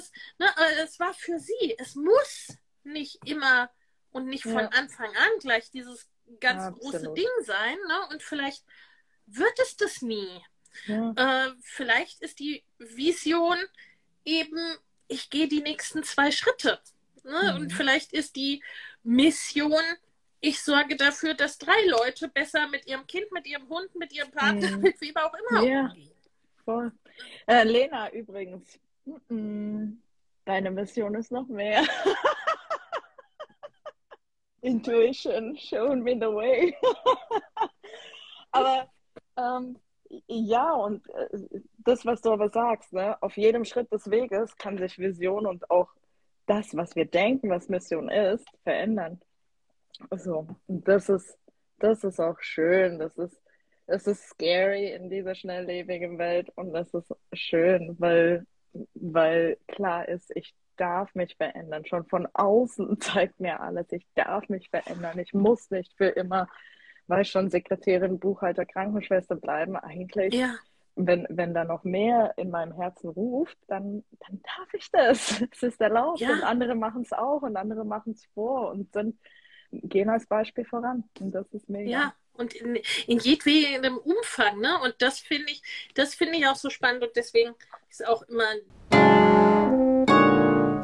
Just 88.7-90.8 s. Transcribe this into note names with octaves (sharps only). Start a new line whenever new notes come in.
A1 C#3 F#3 G#3 D4
C4
A#2 D3 G#3 D#4 G4 C#5 F#5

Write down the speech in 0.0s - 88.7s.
ist, ne, äh, es war für sie. Es muss nicht immer und nicht von ja. Anfang an gleich dieses ganz große Ding sein. Ne? Und vielleicht wird es das nie. Ja. Äh, vielleicht ist die Vision eben, ich gehe die nächsten zwei Schritte. Ne? Mhm. Und vielleicht ist die Mission, ich sorge dafür, dass drei Leute besser mit ihrem Kind, mit ihrem Hund, mit ihrem Partner, mhm. mit wem auch immer ja. umgehen. Voll. Äh, Lena, übrigens, deine Mission ist noch mehr. Intuition, showing me the way. Aber ähm, ja, und äh, das, was du aber sagst, ne, auf jedem Schritt des Weges kann sich Vision und auch das, was wir denken, was Mission ist, verändern. So, das ist, das ist auch schön, das ist, das ist scary in dieser schnelllebigen Welt und das ist schön, weil, weil klar ist, ich darf mich verändern. Schon von außen zeigt mir alles, ich darf mich verändern. Ich muss nicht für immer weil schon Sekretärin, Buchhalter, Krankenschwester bleiben, eigentlich, ja. wenn, wenn da noch mehr in meinem Herzen ruft, dann, dann darf ich das. Es ist erlaubt ja. und andere machen es auch und andere machen es vor und sind, gehen als Beispiel voran. Und das ist mega. Ja, und in, in jedwedem Umfang, ne? Und das finde ich, das finde ich auch so spannend und deswegen ist auch immer,